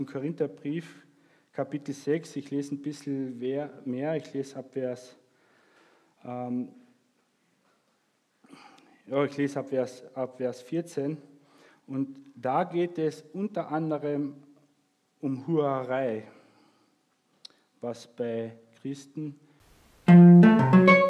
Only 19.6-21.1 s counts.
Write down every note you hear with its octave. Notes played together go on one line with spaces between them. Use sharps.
F3
A3
C3
F#3
C#5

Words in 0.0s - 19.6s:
Korintherbrief, Kapitel 6. Ich lese ein bisschen mehr. Ich lese ab Vers, ähm, ja, ich lese ab Vers, ab Vers 14. Und da geht es unter anderem um Hurerei, was bei Christen